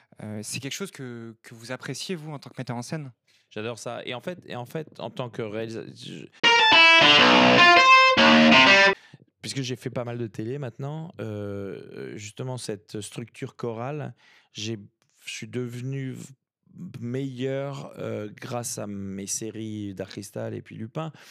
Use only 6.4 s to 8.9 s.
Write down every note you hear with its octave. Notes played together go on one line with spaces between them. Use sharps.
A#4
A5
E4
D3
B1
F4
C5
D#2
C3
G3